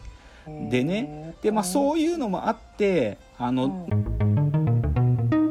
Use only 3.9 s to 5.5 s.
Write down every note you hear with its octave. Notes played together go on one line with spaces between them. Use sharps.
G#2
A1
G#2
D3
D#3
A#2
D2
B2
A#2
D#4